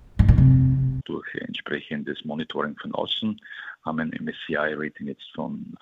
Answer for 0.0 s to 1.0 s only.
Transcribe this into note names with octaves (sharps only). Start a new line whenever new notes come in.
A2
A#2
C3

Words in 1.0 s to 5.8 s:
durch entsprechendes Monitoring von außen, haben ein MSCI-Rating jetzt von,